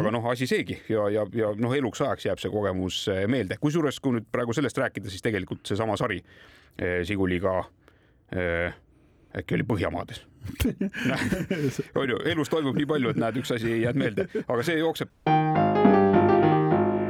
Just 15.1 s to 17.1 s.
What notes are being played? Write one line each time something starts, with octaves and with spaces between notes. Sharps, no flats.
D#3 G5
G#1 F5
G#4
G2
G4
G#1 F4
G4
F4
D#3
G4
G#1 F4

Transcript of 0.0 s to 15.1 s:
aga noh, asi seegi ja, ja, ja noh, eluks ajaks jääb see kogemus äh, meelde, kusjuures kui nüüd praegu sellest rääkida, siis tegelikult seesama sari Žiguliga äkki oli Põhjamaades on ju, elus toimub nii palju, et näed, üks asi jääb meelde, aga see jookseb